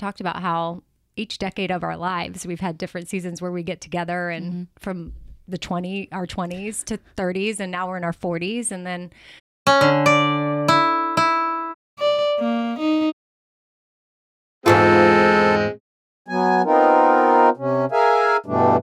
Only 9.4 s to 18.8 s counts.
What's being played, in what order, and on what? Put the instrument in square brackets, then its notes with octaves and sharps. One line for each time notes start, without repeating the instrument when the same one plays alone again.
[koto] C#4
D3
D5
E4
E4
[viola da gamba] D5
A#3
D#4
[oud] E2 G#2 F4 [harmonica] G#3 C4 [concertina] A4
[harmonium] F#3 B3 G#5
B3 C4 D#4 F4 A#4
C3 C#4
G#4 A#4 E5 F5 G#5
G2 B2 E3 G3 A3 D4